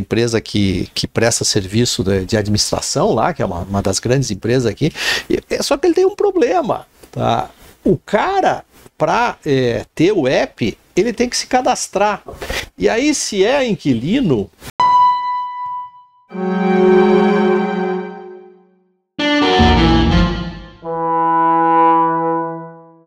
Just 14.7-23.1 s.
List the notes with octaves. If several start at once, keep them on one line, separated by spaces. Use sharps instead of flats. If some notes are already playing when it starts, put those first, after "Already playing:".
B5
F#3 G#3 G5
D4
F#4 A#4
A#1 E2 A#3
E3
G#1 F3
E3 B4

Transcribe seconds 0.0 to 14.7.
empresa que, que presta serviço de, de administração lá, que é uma, uma das grandes empresas aqui. E, é só que ele tem um problema. Tá? O cara, para é, ter o app, ele tem que se cadastrar. E aí, se é inquilino,